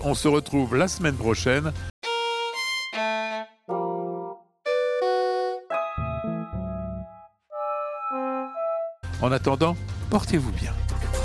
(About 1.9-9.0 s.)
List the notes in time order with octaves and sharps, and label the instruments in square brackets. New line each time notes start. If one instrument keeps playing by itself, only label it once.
[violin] A#4
C6
A3
[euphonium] F3 [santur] G3 A#3
[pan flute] B4 [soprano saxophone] D5
[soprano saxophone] F#4
[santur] E5 G#5 D#6
[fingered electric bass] D#2 A2 C3
E3 A3
C#2 G#2 F#3
[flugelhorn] D5 [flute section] G#5 E6
[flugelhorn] C4
E5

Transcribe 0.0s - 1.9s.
On se retrouve la semaine prochaine.